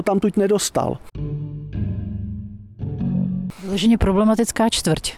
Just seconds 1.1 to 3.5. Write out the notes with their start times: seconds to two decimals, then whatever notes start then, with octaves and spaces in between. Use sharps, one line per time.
1.15 G#1 D3
1.73 D1 G2 A#2 G#3
2.79 F#1 C2 G#2 D3
2.98 F1 C#3 F#3 A#3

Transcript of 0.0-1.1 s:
tamtuť nedostal.